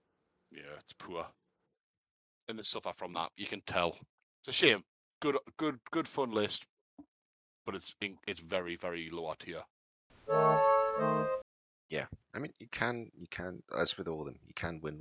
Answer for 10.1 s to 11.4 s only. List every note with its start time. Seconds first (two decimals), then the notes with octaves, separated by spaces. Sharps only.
10.29 D#3 A3 A4 C#5
10.93 C#5
10.98 D#3 A3 C5 D#5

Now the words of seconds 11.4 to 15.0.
Yeah, I mean, you can, you can, as with all of them, you can win